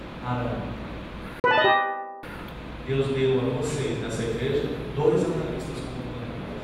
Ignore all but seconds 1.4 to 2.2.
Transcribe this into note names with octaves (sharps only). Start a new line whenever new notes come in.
B4
A5
D#5
G4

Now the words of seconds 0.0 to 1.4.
Arão.